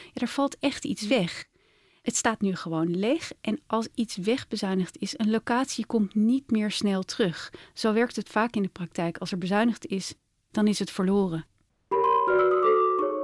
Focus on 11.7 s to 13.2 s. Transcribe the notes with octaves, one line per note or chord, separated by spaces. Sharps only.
G4 A#4 C#5 B5
C6
F#4 B4 D5 F6
E6
D#6
F#4 A4 C5 D6
D#4 G#4 C#5 C#6